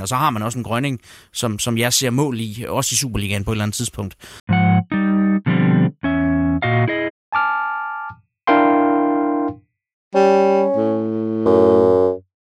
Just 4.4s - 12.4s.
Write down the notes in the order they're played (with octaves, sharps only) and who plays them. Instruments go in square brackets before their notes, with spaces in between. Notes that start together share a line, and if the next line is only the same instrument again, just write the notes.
[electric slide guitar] G#2 F3 F#5
G3 D#4
B2 D3 F3 G3 C4
E2 C#4 E5
A#2 F#4 D#5 F5
E4 G#4 D#5
[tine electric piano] G#5 A5 D6 F6
D4 E4 A#4 F5 G5 C6
[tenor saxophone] G3 [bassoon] C#4
[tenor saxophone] A2
[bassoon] F#2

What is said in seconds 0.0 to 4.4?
Og så har man også en grønning, som, som jeg ser mål i, også i Superligaen på et eller andet tidspunkt.